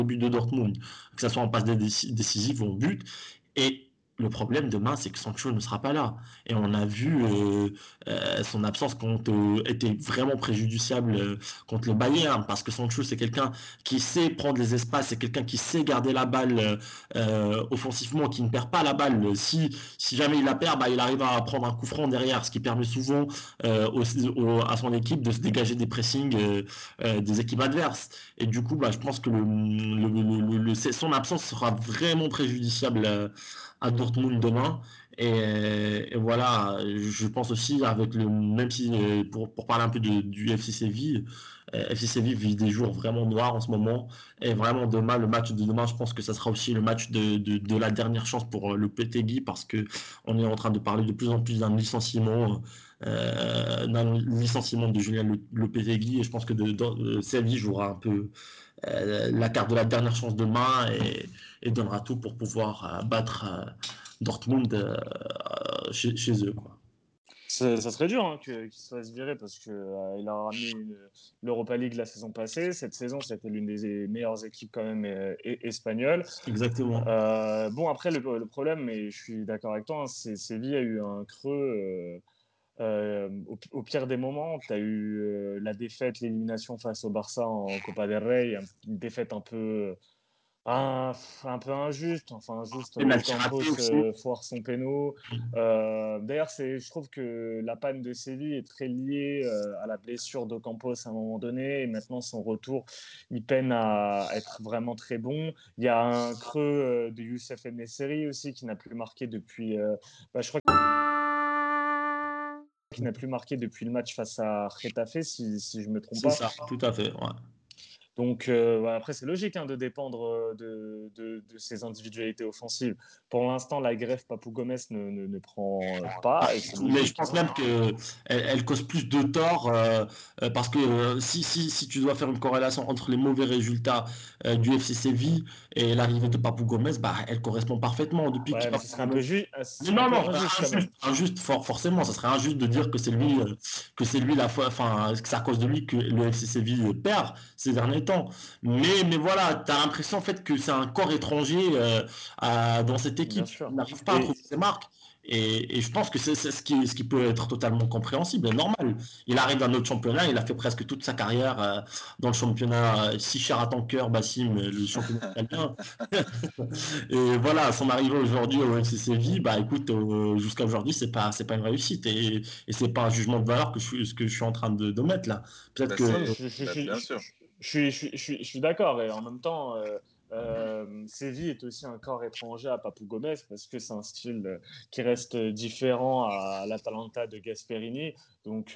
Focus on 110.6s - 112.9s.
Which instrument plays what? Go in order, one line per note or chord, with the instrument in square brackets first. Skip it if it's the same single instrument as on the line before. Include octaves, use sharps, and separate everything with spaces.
[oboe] D4 [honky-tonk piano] E6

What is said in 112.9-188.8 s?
qu'il n'a plus marqué depuis le match face à Retafe, si, si je me trompe pas. C'est ça, tout à fait. Ouais. Donc euh, après, c'est logique hein, de dépendre euh, de, de, de, ses individualités offensives. Pour l'instant, la greffe Papou Gomez ne, ne, ne prend euh, pas. Mais je pense même qu'elle elle cause plus de tort euh, euh, parce que euh, si, si, si tu dois faire une corrélation entre les mauvais résultats du FC Séville et l'arrivée de Papou Gomez, bah, elle correspond parfaitement. Depuis ouais, ce serait un peu juste. Non, non, injuste, injuste, forcément. Ça serait injuste de dire que c'est lui, que c'est lui la fois, enfin, que c'est à cause de lui que le FC Séville perd ces derniers premier temps. Mais, mais voilà, tu as l'impression en fait que c'est un corps étranger euh, dans cette équipe. Il n'arrive pas à trouver ses marques. Et, je pense que c'est ce qui, ce qui peut être totalement compréhensible et normal. Il arrive dans notre championnat, il a fait presque toute sa carrière euh, dans le championnat euh, si cher à ton cœur, Bassim, le championnat italien. et voilà, son arrivée aujourd'hui au FC Séville, bah écoute, jusqu'à aujourd'hui, c'est pas c'est pas une réussite et, et c'est pas un jugement de valeur que je, ce que je suis en train de, de mettre là. Peut-être bah, que je, je, bien sûr. Je suis, je suis d'accord et en même temps. Euh, euh, Séville est aussi un corps étranger à Papou Gomez parce que c'est un style qui reste différent à l'Atalanta de Gasperini. Donc